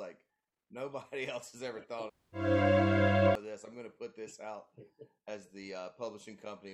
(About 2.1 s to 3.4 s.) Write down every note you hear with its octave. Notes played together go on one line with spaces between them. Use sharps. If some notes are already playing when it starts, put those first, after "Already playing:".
G2 E4 C5 C#5 F5